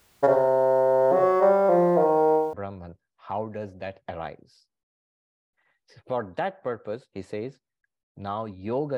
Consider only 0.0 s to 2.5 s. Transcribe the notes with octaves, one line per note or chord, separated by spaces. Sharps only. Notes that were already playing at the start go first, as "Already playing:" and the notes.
C#3
C3
F#3
G3
F3
D#3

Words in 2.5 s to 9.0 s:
Brahman, how does that arise? For that purpose, he says, now yoga